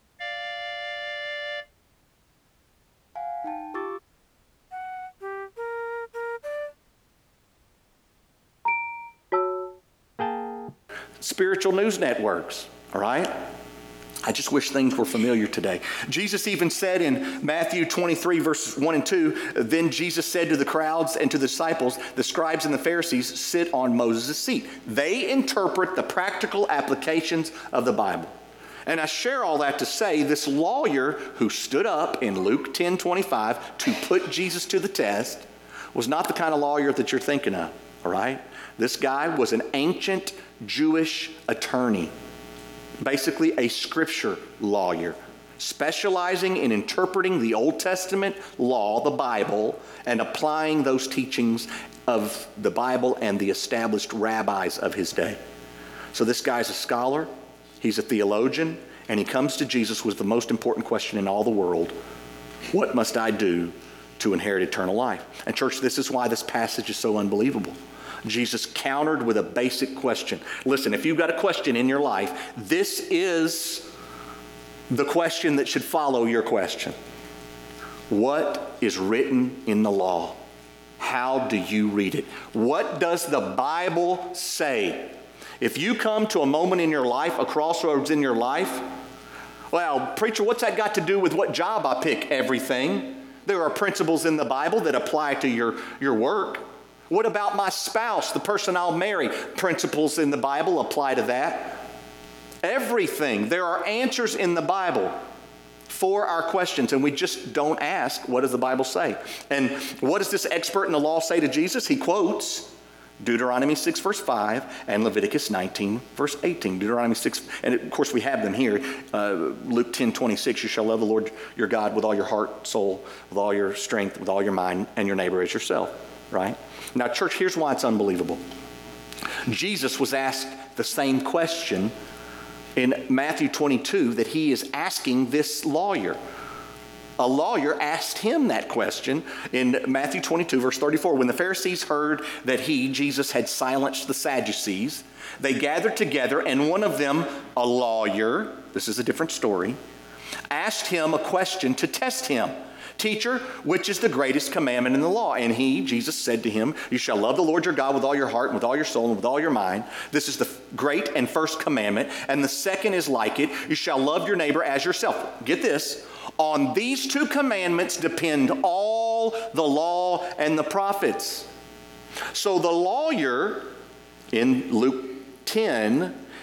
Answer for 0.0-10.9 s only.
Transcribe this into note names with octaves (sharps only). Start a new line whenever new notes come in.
D5 F5
F5 F#5 G#5
D#4 G5 A5
F4 G4 C#6 D6 E6 A6
F#5
G4
A#4
A#4
D5
A#5 D7
F#4 C#5 A5 E6
A#3 G#4 G5 A5